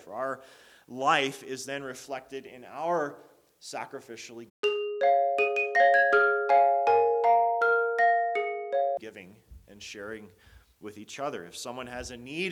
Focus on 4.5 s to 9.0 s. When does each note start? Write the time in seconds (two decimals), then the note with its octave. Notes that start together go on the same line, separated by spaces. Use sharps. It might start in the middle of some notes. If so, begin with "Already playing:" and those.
4.63 G#4 F7
5.01 C#5 F5
5.38 G#4 D#7
5.56 D#7
5.75 C#5 F5 A#6
5.94 G#6
6.13 G#4 F6
6.49 C#5 F5 G#5
6.87 A#4 G#5
7.24 F5 A#5
7.61 A#4 F6
7.99 F5 A#6
8.35 G#4 C#7
8.73 C#5 F5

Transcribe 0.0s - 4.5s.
for our life is then reflected in our sacrificially